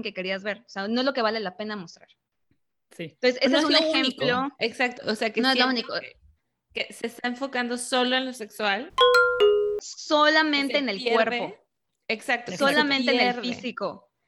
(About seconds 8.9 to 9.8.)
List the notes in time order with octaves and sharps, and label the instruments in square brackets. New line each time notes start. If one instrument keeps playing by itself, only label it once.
[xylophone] B4 C6
F6
G#4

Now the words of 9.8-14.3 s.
Solamente en el cuerpo. Exacto. Solamente en el físico.